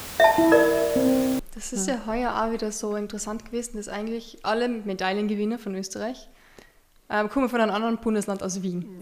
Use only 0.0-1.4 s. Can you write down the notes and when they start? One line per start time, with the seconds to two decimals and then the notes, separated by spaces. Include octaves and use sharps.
0.20 E5 A5
0.38 E4
0.52 A#4 D5
0.96 C4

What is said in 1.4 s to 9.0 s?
Das ist ja. ja heuer auch wieder so interessant gewesen, dass eigentlich alle Medaillengewinner von Österreich ähm, kommen von einem anderen Bundesland aus Wien.